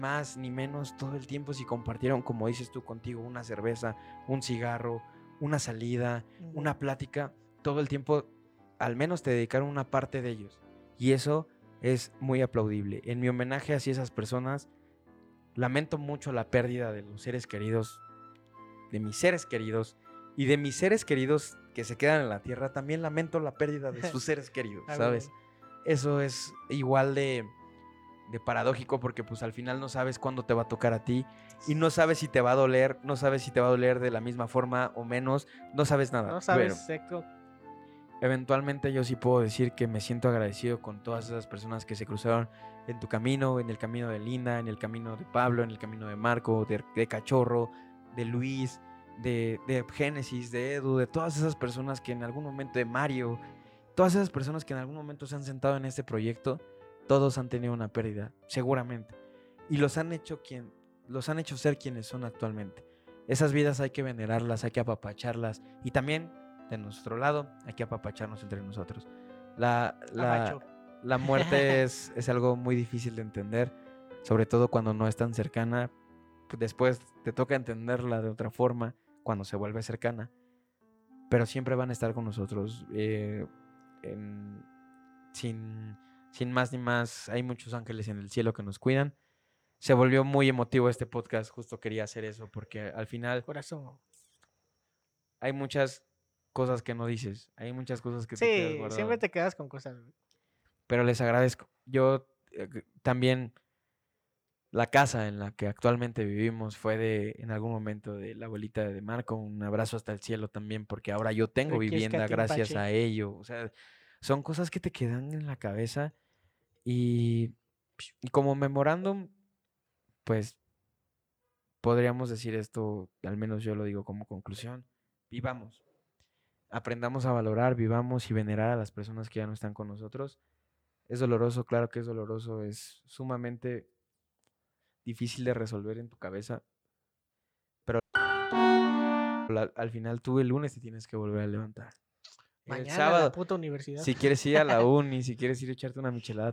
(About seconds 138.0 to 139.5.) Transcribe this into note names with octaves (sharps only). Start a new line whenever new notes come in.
G4 F#6
A#3 F#4
D4